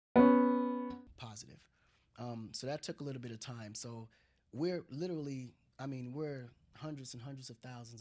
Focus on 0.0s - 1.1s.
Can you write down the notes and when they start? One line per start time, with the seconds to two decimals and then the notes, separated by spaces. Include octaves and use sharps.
0.16 B3 C#4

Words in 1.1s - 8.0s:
positive. Um, so that took a little bit of time. So we're literally, I mean, we're hundreds and hundreds of thousands